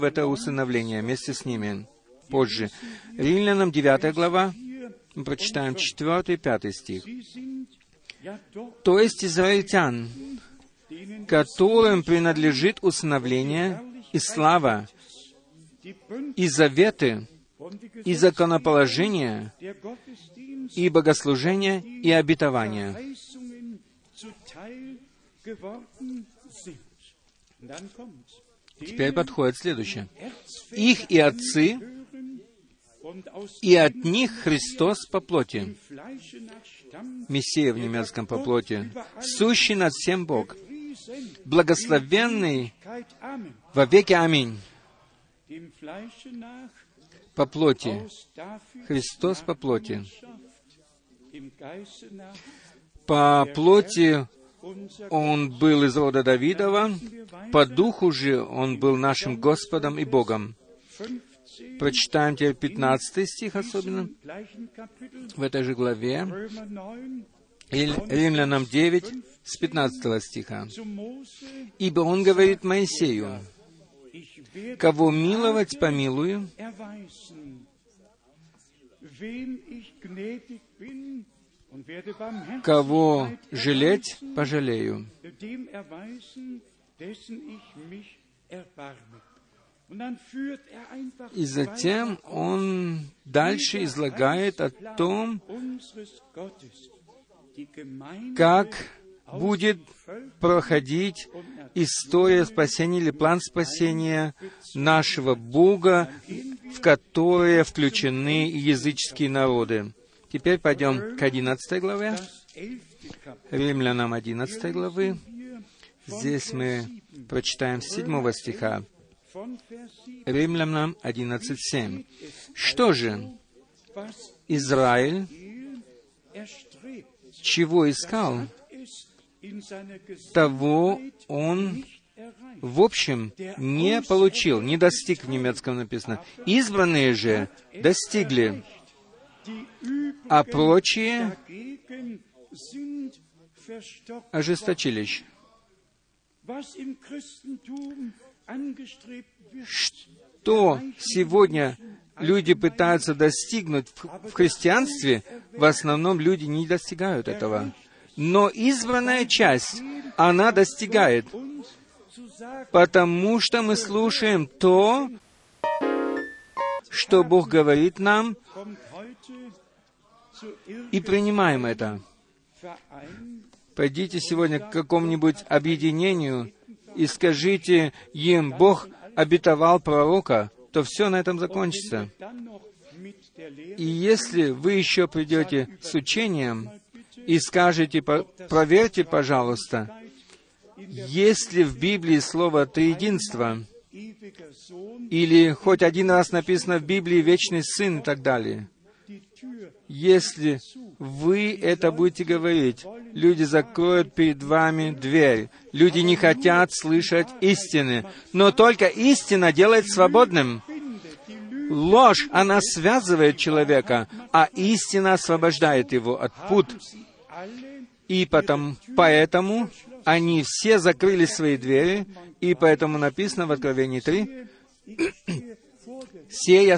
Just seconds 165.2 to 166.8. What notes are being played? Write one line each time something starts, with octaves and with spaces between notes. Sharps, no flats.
D5 D#5 A#5
C#4 D#4 F4 G#4 A#4 C5
A6
C#5 A#5 C6